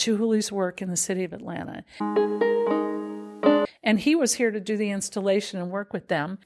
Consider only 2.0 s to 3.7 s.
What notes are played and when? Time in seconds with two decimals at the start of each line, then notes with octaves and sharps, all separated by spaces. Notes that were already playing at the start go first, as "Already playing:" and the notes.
Already playing: G#3 D#4
2.16 G#4
2.41 A#4
2.66 G#3 D#4
3.43 G#3 D4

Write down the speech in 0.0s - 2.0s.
Chihuly's work in the city of Atlanta.